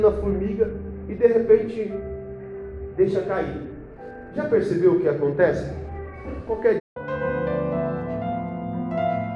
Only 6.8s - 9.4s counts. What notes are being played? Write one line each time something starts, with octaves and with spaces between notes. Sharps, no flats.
D2 B4
C5
D3 F3 B3 B4
D2 D5
D3 F3 B3 E5
A2
F3 B3 F5
A2
F3 B3
E5
A2 F5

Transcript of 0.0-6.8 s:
na formiga e de repente deixa cair. Já percebeu o que acontece? Qualquer